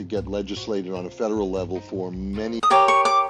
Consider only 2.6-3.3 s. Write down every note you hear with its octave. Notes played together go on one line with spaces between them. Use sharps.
D#6
G4 A#4 C#5 D6
C#6
D6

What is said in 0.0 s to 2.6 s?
get legislated on a federal level for many